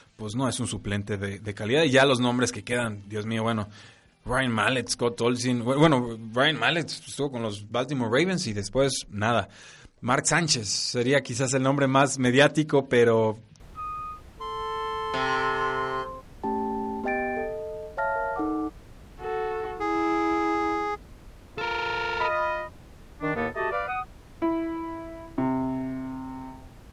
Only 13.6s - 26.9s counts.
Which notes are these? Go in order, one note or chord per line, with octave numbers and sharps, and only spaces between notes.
D#6
A4 C6
C3
A3 C#4 G4 G5 A5
B3 G4 D#5 G5 A6 D7
A4 D#5
C#5 E5 F5 A5 F6 A#6
A#4
D#4 A4 F#5 D6
F#4 A4
E4 G#4
F4 A4 A#4
D#5 B5
D#3 D4
D#2 A2 A#3 B3 A4 A#4
A3 F#4 G4 D#5 A5
B4 D5 F5
F#5 D#6
E4
C3